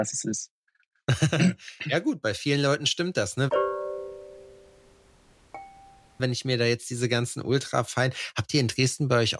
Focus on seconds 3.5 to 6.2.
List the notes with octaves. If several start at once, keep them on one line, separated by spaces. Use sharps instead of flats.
G4 B4 C5 D5 A#5
G5